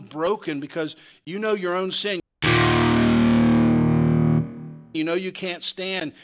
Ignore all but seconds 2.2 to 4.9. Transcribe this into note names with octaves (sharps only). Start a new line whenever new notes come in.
D#2 A#2